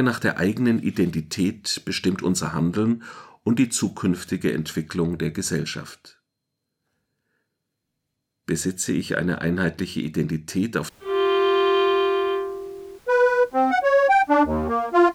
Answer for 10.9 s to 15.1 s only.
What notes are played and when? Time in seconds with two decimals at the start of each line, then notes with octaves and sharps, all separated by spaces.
11.05 F4 G4
13.08 B4
13.53 C4
13.71 F#5
13.83 C#5
14.09 G5
14.29 D4
14.45 D#2
14.68 A#3
14.93 F4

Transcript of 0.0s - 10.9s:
nach der eigenen Identität bestimmt unser Handeln und die zukünftige Entwicklung der Gesellschaft. Besitze ich eine einheitliche Identität auf